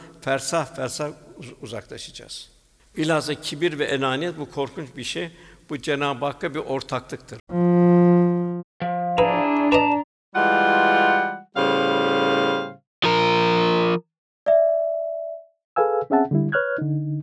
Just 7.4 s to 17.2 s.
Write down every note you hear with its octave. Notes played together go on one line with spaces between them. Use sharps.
F3
F3
D4 E4 G#4 B4 A#5
B4 D5 D#5 A5 A#5
E3 G3 G#3 F4 F#5
A2 C#3 G3 B3 C5 F5
F3 A#4
D5 E5
G#4 A4 B4 F5 G#5 E6
C4 C#4 G#4 E5 F#5 A5
D3 G3 E4
B4 C#5 F6 F#6 G#6
D3 D#4